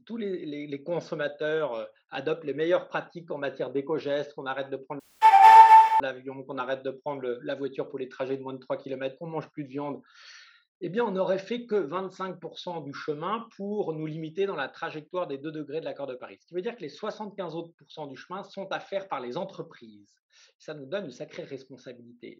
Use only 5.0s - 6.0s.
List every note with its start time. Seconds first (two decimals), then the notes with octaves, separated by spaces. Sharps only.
5.23 A5
5.32 G5
5.41 A5
5.69 A5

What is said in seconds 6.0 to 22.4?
l'avion, qu'on arrête de prendre la voiture pour les trajets de moins de 3 km, qu'on mange plus de viande, eh bien, on n'aurait fait que 25% du chemin pour nous limiter dans la trajectoire des 2 degrés de l'accord de Paris. Ce qui veut dire que les 75 autres du chemin sont à faire par les entreprises. Ça nous donne une sacrée responsabilité.